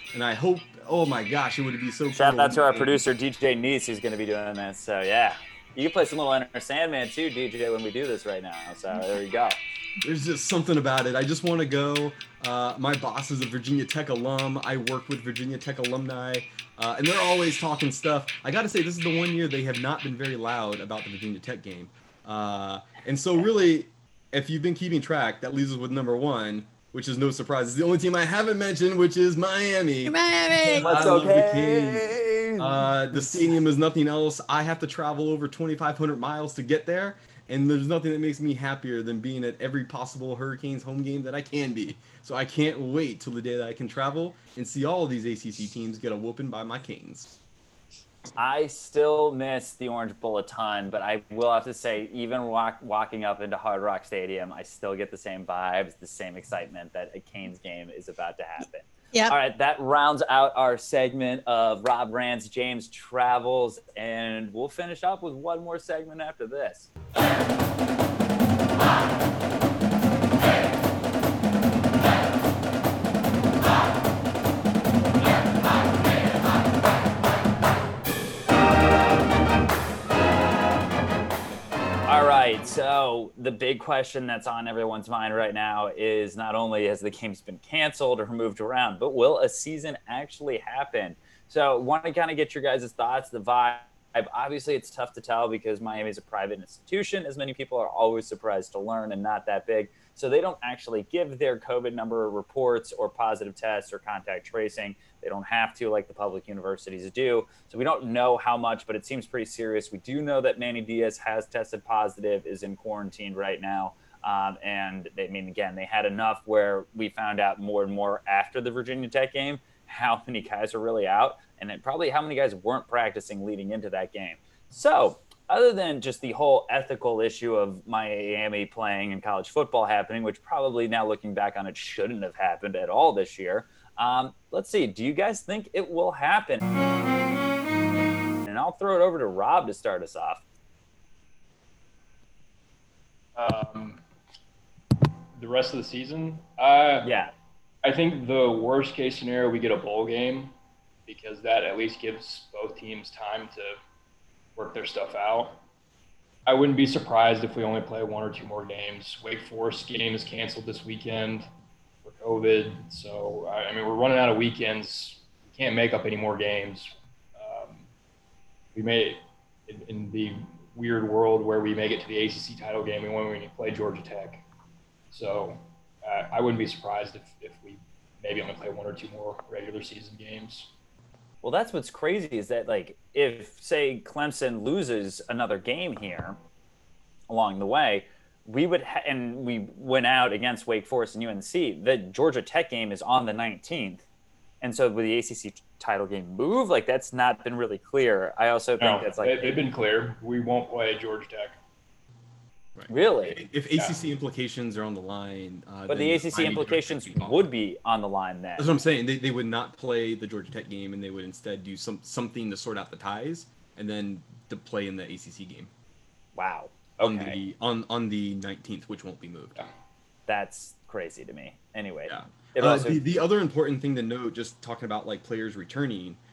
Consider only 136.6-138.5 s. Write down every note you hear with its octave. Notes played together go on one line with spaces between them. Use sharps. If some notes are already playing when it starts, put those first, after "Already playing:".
Already playing: A#2 F#3 A#3
C#4
C4
C#4
G#2 F3 A#3 D#4
D#4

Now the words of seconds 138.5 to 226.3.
And I'll throw it over to Rob to start us off. Um, the rest of the season, uh, Yeah. I think the worst case scenario we get a bowl game because that at least gives both teams time to work their stuff out. I wouldn't be surprised if we only play one or two more games. Wake Forest game is canceled this weekend for COVID. So I mean, we're running out of weekends. Can't make up any more games. Um, we may, in, in, the weird world where we make it to the ACC title game, we want to play Georgia Tech. So uh, I wouldn't be surprised if, if we maybe only play one or two more regular season games. Well, that's what's crazy is that like if say Clemson loses another game here along the way, we would ha- and we went out against Wake Forest and UNC. The Georgia Tech game is on the 19th, and so with the ACC title game move, like that's not been really clear. I also think no, that's like they've been clear. We won't play Georgia Tech. Right. Really? If ACC yeah. implications are on the line, uh, but the ACC implications would be on the line then. That's what I'm saying. They, they would not play the Georgia Tech game, and they would instead do some something to sort out the ties, and then to play in the ACC game. Wow. Okay. On the on on the 19th, which won't be moved. That's crazy to me. Anyway. Yeah. Uh, also... the, the other important thing to note, just talking about like players returning,